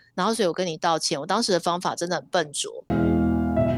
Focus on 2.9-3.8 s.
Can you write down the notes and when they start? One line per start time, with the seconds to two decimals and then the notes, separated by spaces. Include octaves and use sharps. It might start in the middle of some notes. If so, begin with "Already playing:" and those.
Already playing: E2 B2 G#3 C4 E4 F5
3.56 B2 F#3 E5